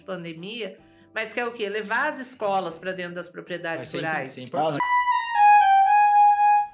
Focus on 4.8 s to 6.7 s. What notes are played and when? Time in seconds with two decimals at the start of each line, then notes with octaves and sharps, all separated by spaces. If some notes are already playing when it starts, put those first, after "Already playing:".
Already playing: B5
5.11 A#5
5.35 G#5
5.59 G5
5.84 G#5
6.09 G#5
6.34 G#5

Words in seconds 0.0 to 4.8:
pandemia, mas que é o quê? Levar as escolas para dentro das propriedades rurais. sim, sim. Ah, a,